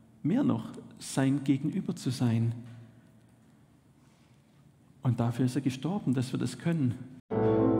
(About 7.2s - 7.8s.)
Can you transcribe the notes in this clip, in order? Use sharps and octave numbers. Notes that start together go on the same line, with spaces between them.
B1 A2 G3 A3 B3 E4
C4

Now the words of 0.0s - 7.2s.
Mehr noch, sein Gegenüber zu sein und dafür ist er gestorben, dass wir das können.